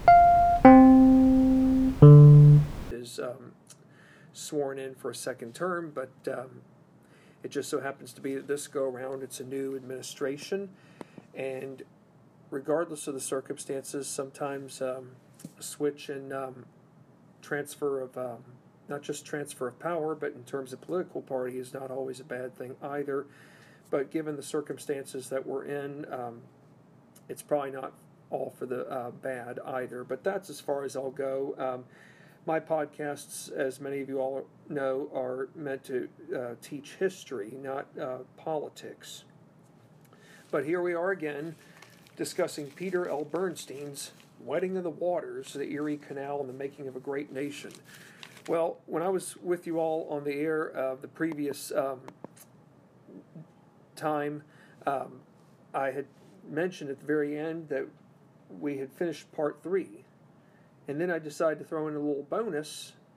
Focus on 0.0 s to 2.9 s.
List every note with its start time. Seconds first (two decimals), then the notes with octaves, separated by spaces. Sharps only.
0.08 F5
0.65 C4
2.02 D3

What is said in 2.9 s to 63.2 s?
is um, sworn in for a second term, but um, it just so happens to be that this go around it's a new administration. And regardless of the circumstances, sometimes um, a switch and um, transfer of um, not just transfer of power, but in terms of political party is not always a bad thing either. But given the circumstances that we're in, um, it's probably not all for the uh, bad either. But that's as far as I'll go. Um, my podcasts, as many of you all know, are meant to uh, teach history, not uh, politics. But here we are again discussing Peter L. Bernstein's Wedding of the Waters, the Erie Canal, and the Making of a Great Nation. Well, when I was with you all on the air of the previous um, time, um, I had mentioned at the very end that we had finished part three. And then I decided to throw in a little bonus